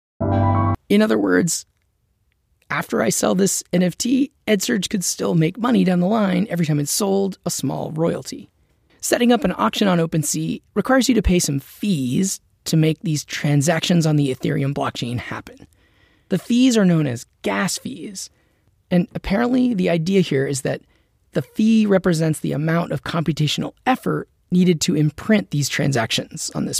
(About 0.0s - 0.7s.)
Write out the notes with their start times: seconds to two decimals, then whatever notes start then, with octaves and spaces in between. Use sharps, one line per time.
0.20 G1 G2 E3 G3 E5
0.32 G5
0.43 B5
0.55 C#6